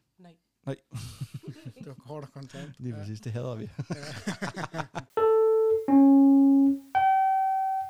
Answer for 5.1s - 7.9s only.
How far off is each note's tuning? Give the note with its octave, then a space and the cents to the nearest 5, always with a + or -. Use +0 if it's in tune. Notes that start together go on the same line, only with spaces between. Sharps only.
A4 +5
C#4 -15
G5 -35